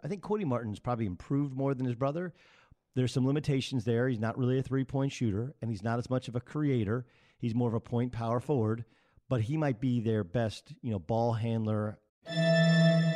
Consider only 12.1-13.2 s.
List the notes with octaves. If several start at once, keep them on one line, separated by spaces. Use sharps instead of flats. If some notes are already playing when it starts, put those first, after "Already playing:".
D#3 E3 E5 A6